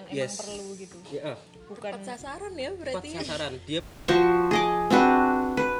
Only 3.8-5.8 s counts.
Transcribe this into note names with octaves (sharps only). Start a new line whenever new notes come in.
F3 F#4 C5 C#6
G#4 D#5 D6
C4 D4 F#4 B4
B4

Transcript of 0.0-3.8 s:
emang Yes. perlu gitu ya ah, bukan Tepat sasaran ya berarti. sasaran dia